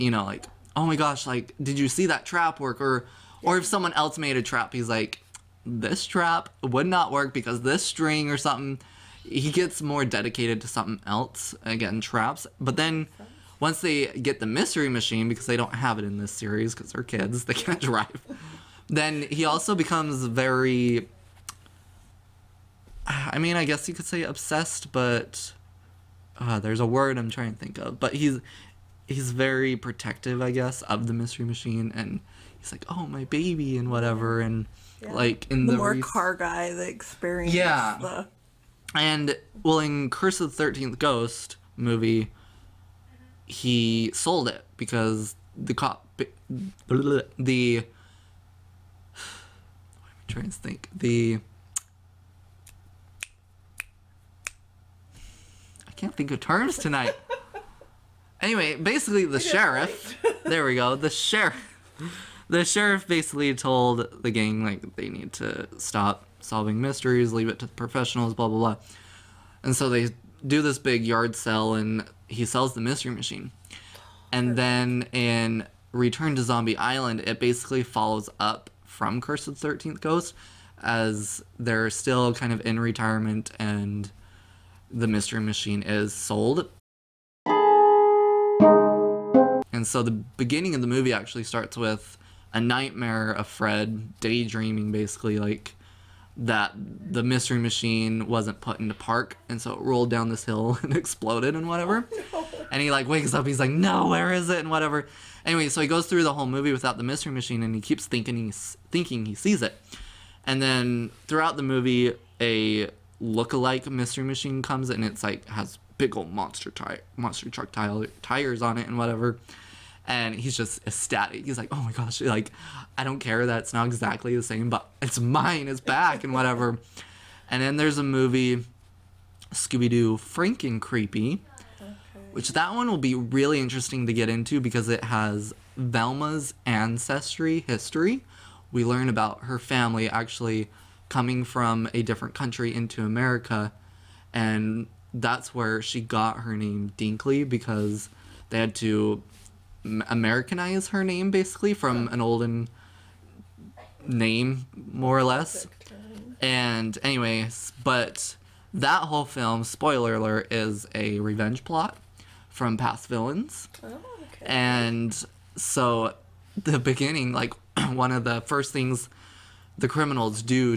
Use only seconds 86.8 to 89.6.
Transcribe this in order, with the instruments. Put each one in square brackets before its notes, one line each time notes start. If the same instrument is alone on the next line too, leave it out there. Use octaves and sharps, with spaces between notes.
[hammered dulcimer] G#4 A5 B5
[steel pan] G#3 D#4
C4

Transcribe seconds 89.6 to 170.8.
And so the beginning of the movie actually starts with a nightmare of Fred daydreaming basically like that the mystery machine wasn't put into park and so it rolled down this hill and exploded and whatever. Oh, and he like wakes up, he's like, No, where is it? and whatever. Anyway, so he goes through the whole movie without the mystery machine and he keeps thinking he's thinking he sees it. And then throughout the movie, a look-alike mystery machine comes and it's like has big old monster tire, monster truck tire, tires on it and whatever. And he's just ecstatic. He's like, "Oh my gosh! Like, I don't care that it's not exactly the same, but it's mine. It's back and whatever." And then there's a movie, Scooby Doo Frankencreepy, which that one will be really interesting to get into because it has Velma's ancestry history. We learn about her family actually coming from a different country into America, and that's where she got her name Dinkley because they had to Americanize her name basically from an olden name, more or less. And anyways, but that whole film, spoiler alert, is a revenge plot from past villains. oh, okay. And so the beginning, like one of the first things the criminals do